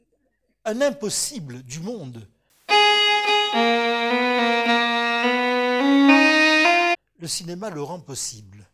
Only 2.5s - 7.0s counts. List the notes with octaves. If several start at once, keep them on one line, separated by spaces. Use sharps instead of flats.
G#4
G#4
A#3
B3
A#3
A#3
B3
C#4
D#4
F4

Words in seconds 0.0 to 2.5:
un impossible du monde